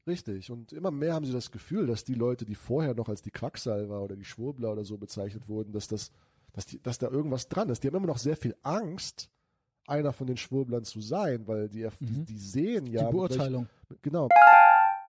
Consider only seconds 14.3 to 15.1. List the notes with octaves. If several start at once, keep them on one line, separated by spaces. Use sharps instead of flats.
F5
G#5
F6
A5
G5